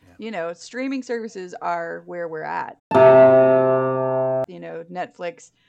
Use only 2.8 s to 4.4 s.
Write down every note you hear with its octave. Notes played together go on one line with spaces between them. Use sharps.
C3 A5